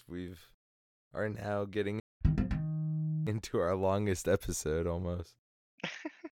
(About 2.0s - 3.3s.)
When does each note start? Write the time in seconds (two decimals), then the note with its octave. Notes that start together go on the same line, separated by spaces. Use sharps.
2.25 D#3
2.38 F3
2.51 D#3